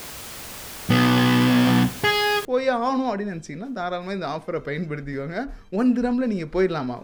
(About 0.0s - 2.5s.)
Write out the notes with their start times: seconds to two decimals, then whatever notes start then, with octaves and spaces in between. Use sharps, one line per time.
0.90 B1 B3
2.04 G#4